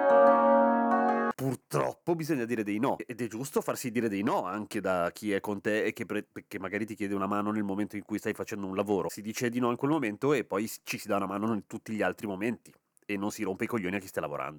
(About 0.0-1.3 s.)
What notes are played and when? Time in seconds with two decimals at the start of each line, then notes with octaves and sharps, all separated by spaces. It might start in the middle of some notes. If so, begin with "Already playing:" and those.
Already playing: C#4 D#4 F#4
0.10 A#3
0.27 C#4
0.91 F#4
1.08 G#4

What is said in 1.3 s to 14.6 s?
Purtroppo bisogna dire dei no. Ed è giusto farsi dire dei no anche da chi è con te e che, pre- che magari ti chiede una mano nel momento in cui stai facendo un lavoro. Si dice di no in quel momento e poi ci si dà una mano in tutti gli altri momenti e non si rompe i coglioni a chi sta lavorando.